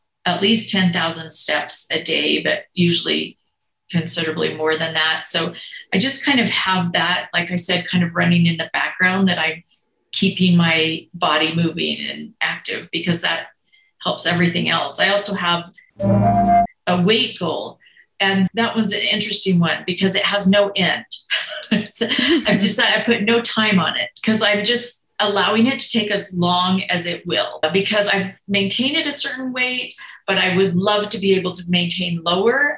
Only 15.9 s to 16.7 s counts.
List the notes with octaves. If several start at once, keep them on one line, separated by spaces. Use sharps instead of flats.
A1 A2 G3 A#3 D5
D#5
F5
F5
F5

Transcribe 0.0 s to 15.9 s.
at least 10,000 steps a day, but usually considerably more than that. So I just kind of have that, like I said, kind of running in the background that I'm keeping my body moving and active because that helps everything else. I also have